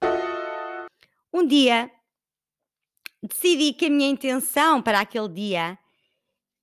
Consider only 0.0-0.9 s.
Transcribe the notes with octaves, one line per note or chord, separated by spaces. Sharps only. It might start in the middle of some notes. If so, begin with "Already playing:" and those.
F4 F#4 A4 D#5 E5